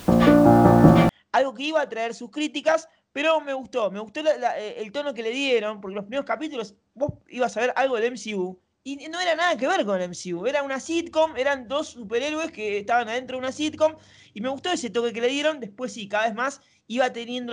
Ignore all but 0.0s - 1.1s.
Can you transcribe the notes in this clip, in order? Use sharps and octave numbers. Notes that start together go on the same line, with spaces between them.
A#1
D4
A#2
A#1
A1